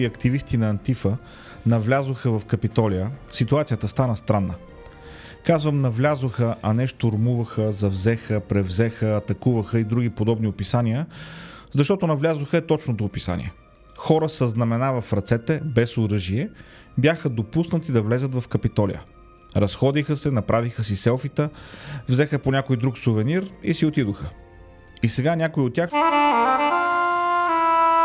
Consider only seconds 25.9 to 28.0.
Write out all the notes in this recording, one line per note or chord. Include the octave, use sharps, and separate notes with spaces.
D4
E4
D4
A#3
C4
D4
F4
E4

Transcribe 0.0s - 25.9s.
активисти на Антифа, навлязоха в Капитолия, ситуацията стана странна. Казвам навлязоха, а не штурмуваха, завзеха, превзеха, атакуваха и други подобни описания, защото навлязоха е точното описание. Хора с знамена в ръцете, без оръжие, бяха допуснати да влезат в Капитолия. Разходиха се, направиха си селфита, взеха по някой друг сувенир и си отидоха. И сега някои от тях